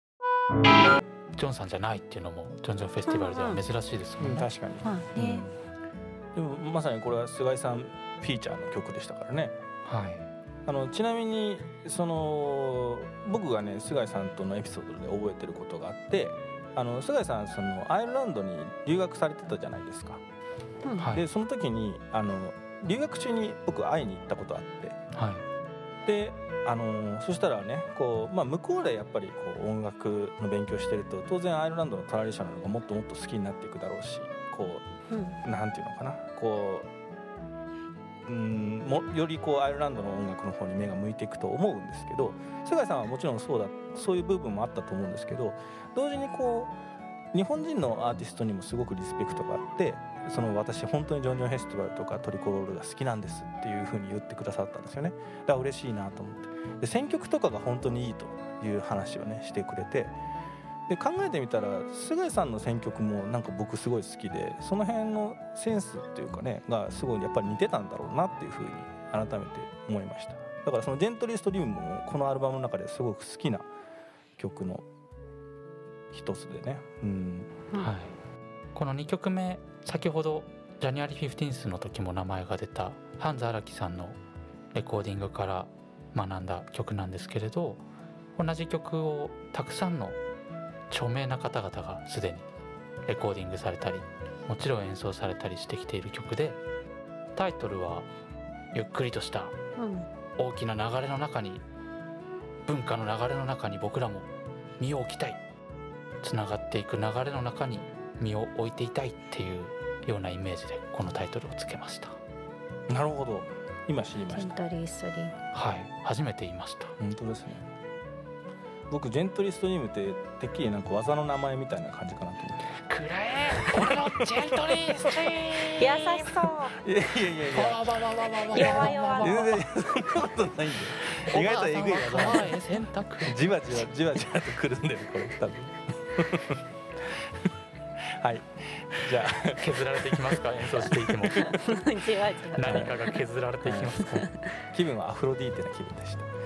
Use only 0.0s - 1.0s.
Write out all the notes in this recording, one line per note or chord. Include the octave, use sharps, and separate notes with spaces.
B4
C#2 A2 C#3
D#3 G#3 E4 G4 G#4
B3 C#4 F6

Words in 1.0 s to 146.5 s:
ジョンさんじゃないっていうのもジョンジョンフェスティバルでは珍しいですもんね、うんうん、確かに、うん、でもまさにこれは菅井さんフィーチャーの曲でしたからね。はいあのちなみにその僕がね菅井さんとのエピソードで覚えてることがあってあの菅井さんそのアイルランドに留学されてたじゃないですか。うん。でその時にあの留学中に僕会いに行ったことあって。はい。であのそしたらねこう、まあ、向こうでやっぱりこう音楽の勉強してると当然アイルランドのトラディショナルがもっともっと好きになっていくだろうしこうん。うなんていうのかな。こううんもよりこうアイルランドの音楽の方に目が向いていくと思うんですけど菅井さんはもちろんそうだそういう部分もあったと思うんですけど同時にこう日本人のアーティストにもすごくリスペクトがあってその私本当にジョンジョンフェスティバルとかトリコロールが好きなんですっていうふうに言ってくださったんですよね。だから嬉しいなと思って。で選曲とかが本当にいいという話をねしてくれてで考えてみたら菅井さんの選曲もなんか僕すごい好きでその辺のセンスっていうかねがすごいやっぱり似てたんだろうなっていうふうに改めて思いました。だからその「ジェントリーストリーム」もこのアルバムの中ですごく好きな曲の一つでね。うん。うん。はい、この2曲目先ほど ジャニュアリー15の時も名前が出たハンズ荒木さんの レコーディングから学んだ曲なんですけれど同じ曲をたくさんの著名な方々がすでにレコーディングされたりもちろん演奏されたりしてきている曲でタイトルはゆっくりとしたうん。大きな流れの中に文化の流れの中に僕らも身を置きたいつながっていく流れの中に身を置いていたいっていうようなイメージでこのタイトルをつけました。なるほど。今知りました。はい。初めて言いました。本当ですね僕ジェントリーストリームっててっきりなんか技の名前みたいな感じかなと思って。くらえ。俺のジェントリーストリー優しそう。いやいやいやいや。わわわわわわ弱々全然そんなことないんだよ。意外とえぐい技な。んだよお母さんは川へ洗濯じわじわじわじわとくるんだよこれ多分。はい。じゃあ。削られていきますか？演奏していても。じわじわ。何かが削られていきますか？気分はアフロディーテな気分でした。